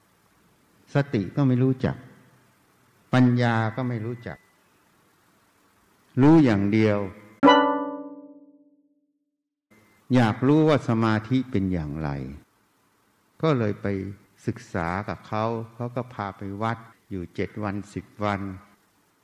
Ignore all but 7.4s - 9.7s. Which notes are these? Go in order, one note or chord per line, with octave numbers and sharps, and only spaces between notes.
C#4 D4 B4 B5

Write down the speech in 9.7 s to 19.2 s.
อยากรู้ว่าสมาธิเป็นอย่างไรก็เลยไปศึกษากับเขาเขาก็พาไปวัดอยู่เจ็ดวันสิบวัน